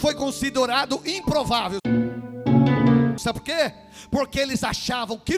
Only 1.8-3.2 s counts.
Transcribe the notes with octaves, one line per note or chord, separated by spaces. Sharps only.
A#2 B3
A#2 C#3 C#4
B3
A#2 C#3
A#3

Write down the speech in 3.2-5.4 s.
sabe por quê? Porque eles achavam que